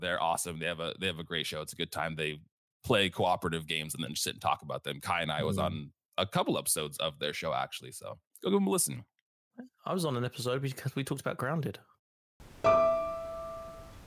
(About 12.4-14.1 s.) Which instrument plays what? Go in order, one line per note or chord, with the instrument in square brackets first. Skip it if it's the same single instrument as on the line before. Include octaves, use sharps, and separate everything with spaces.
[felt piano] E5 D6